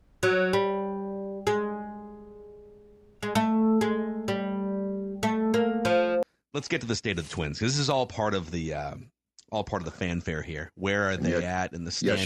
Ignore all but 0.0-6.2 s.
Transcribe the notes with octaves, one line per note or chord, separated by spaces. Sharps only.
F#3
G3
G#3
G#3
A3
G#3
G3
A3
A#3
F3